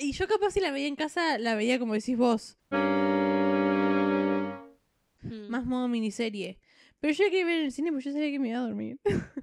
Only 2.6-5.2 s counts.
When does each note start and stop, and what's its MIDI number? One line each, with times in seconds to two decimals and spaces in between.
2.72 4.52 43
2.72 4.72 58
2.72 4.72 61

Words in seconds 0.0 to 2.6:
y yo capaz si la veía en casa, la veía como decís vos,